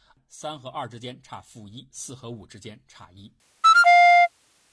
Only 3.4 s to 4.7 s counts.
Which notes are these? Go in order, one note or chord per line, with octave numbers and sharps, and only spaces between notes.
E6
F6
F5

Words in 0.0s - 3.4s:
三和二之间差负一，四和五之间差一。